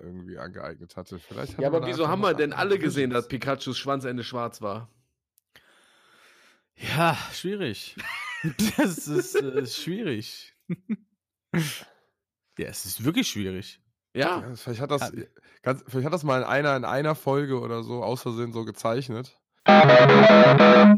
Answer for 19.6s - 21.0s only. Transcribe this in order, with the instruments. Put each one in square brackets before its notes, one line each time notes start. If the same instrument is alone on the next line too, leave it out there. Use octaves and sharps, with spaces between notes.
[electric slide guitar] G#3 D#5 G5
C#3
B4 D#5
C#3
G#4 B4
G#3
E5
G#3 B4 D#5
C#3
G#3 B4 D#5
G#3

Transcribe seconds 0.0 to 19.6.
irgendwie angeeignet hatte. Vielleicht hat ja, aber wieso haben wir denn alle gesehen, dass. Pikachus Schwanzende schwarz war? Ja, schwierig. das ist äh, schwierig. ja, es ist wirklich schwierig. Ja, Ja, vielleicht hat das, Hat- ganz, vielleicht hat das mal einer in einer Folge oder so aus Versehen so gezeichnet.